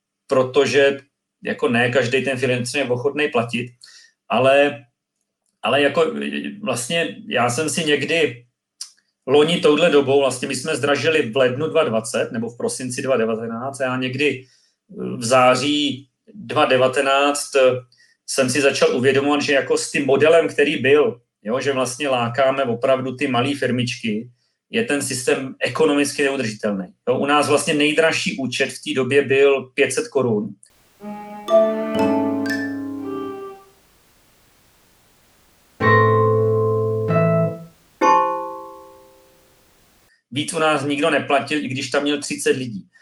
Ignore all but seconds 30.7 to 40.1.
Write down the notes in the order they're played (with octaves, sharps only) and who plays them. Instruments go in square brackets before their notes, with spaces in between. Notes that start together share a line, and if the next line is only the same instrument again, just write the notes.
[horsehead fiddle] G#3
[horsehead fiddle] A3 D4 [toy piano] F4 E5 G#5 [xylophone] D6
[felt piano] G#2 C#4 [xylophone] A4 A5
[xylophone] G6 A6
[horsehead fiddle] G4
[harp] A2 C4 A4 B4 C#6 A#6
E3 E5
[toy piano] E4 G4 C5 A5 C6 C#6